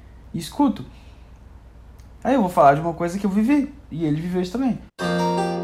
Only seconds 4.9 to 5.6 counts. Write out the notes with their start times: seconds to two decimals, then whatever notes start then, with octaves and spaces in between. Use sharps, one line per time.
4.99 F2 F3 A#3 C5
5.19 A#4
5.37 G4